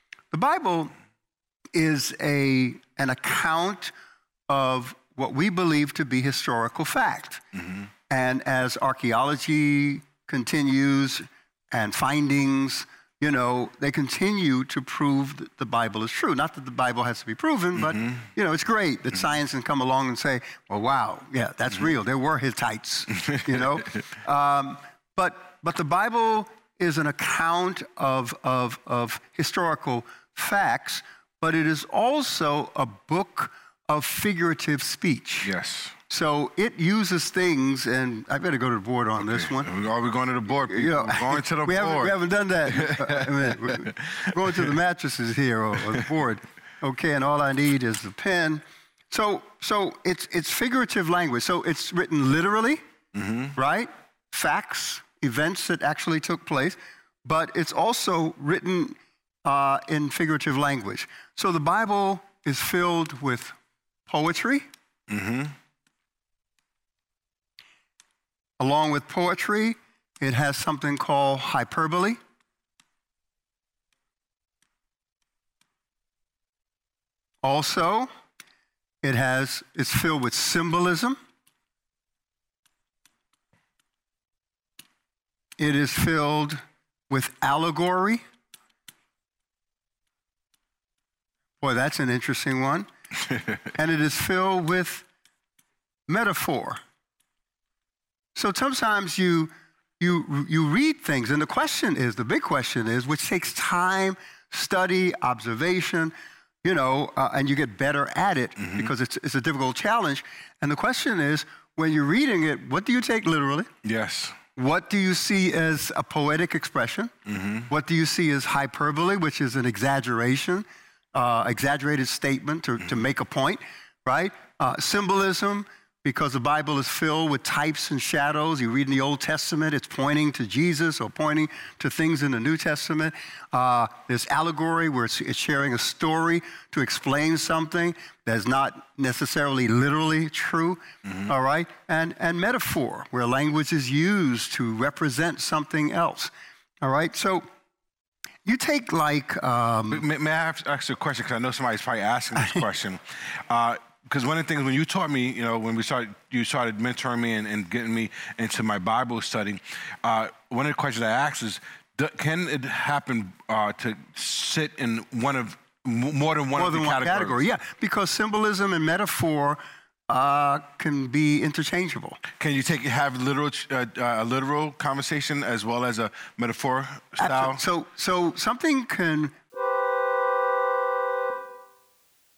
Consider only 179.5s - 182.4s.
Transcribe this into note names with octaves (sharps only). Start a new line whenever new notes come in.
G4 B4 C5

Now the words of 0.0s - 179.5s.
The Bible is a, an account of what we believe to be historical fact. Mm-hmm. And as archaeology continues and findings you know, they continue to prove that the Bible is true. Not that the Bible has to be proven, but, mm-hmm. you know, it's great that mm-hmm. science can come along and say, well, wow, yeah, that's mm-hmm. real. There were Hittites, you know. Um, but, but the Bible is an account of, of, of historical facts, but it is also a book of figurative speech. Yes. So it uses things, and I better go to the board on okay. this one. Are we going to the board? You know, going to the we board. Haven't, we haven't done that. We're going to the mattresses here or, or the board. Okay, and all I need is the pen. So, so it's, it's figurative language. So it's written literally, mm-hmm. right? Facts, events that actually took place, but it's also written uh, in figurative language. So the Bible is filled with poetry, Along with poetry, it has something called hyperbole. Also, it has it's filled with symbolism. It is filled with allegory. Boy, that's an interesting one. and it is filled with metaphor. So sometimes you, you, you read things, and the question is the big question is, which takes time, study, observation, you know, uh, and you get better at it mm-hmm. because it's, it's a difficult challenge. And the question is, when you're reading it, what do you take literally? Yes. What do you see as a poetic expression? Mm-hmm. What do you see as hyperbole, which is an exaggeration, uh, exaggerated statement to, to make a point, right? Uh, symbolism, because the Bible is filled with types and shadows. You read in the Old Testament, it's pointing to Jesus or pointing to things in the New Testament. Uh, there's allegory where it's, it's, sharing a story to explain something that's not necessarily literally true, mm-hmm. all right? And, and metaphor, where language is used to represent something else, all right? So you take like. Um, may, may, I ask you a question? Because I know somebody's probably asking this question. Uh, because one of the things when you taught me, you know, when we started, you started mentoring me and, and getting me into my Bible study. Uh, one of the questions I asked is, can it happen uh, to sit in one of more than one more of than the one category? Yeah, because symbolism and metaphor uh, can be interchangeable. Can you take have literal uh, uh, a literal conversation as well as a metaphor style? Absolutely. So so something can